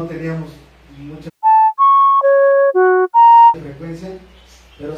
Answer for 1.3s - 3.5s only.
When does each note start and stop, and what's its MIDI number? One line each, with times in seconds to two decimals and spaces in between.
1.43 1.67 81
1.79 2.22 85
2.22 2.70 73
2.74 3.05 66
3.14 3.48 82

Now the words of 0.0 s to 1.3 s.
teníamos mucha